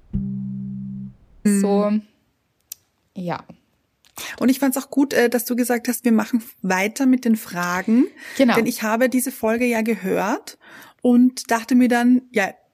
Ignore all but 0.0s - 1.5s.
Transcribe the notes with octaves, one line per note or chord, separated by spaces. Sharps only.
C3 G3